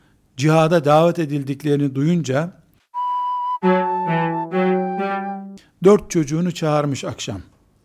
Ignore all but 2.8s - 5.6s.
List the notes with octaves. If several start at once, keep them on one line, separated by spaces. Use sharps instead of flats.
B5
F#3 A5
E3
F#3 G5
G3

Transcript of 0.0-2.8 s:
cihada davet edildiklerini duyunca